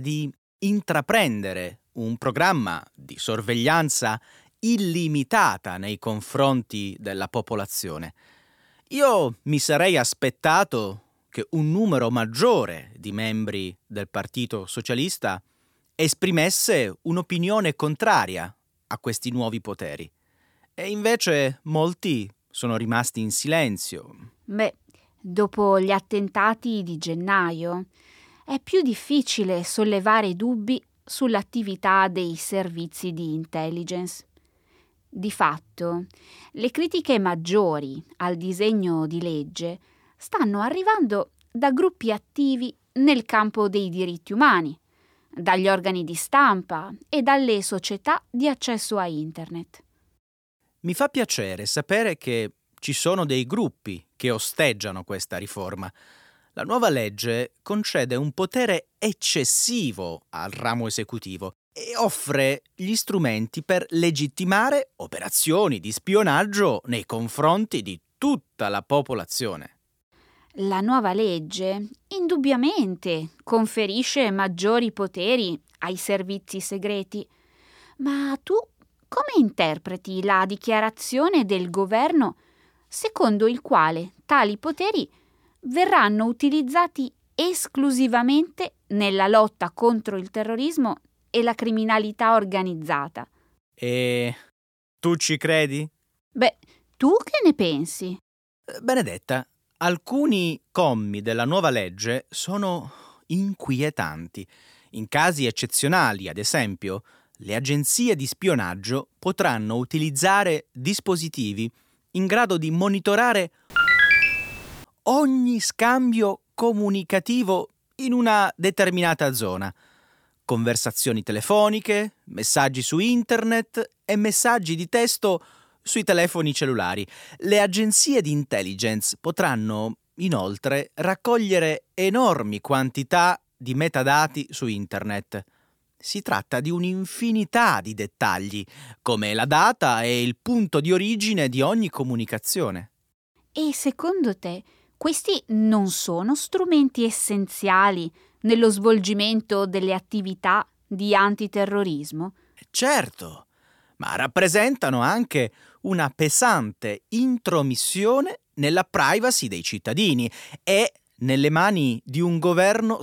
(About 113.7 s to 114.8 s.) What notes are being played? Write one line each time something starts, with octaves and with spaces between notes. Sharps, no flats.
F6
B6
G#6
D7
E7